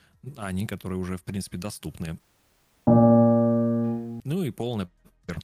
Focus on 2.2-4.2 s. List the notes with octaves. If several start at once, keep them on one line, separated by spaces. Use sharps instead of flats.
A#2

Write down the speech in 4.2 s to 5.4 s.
Ну и полный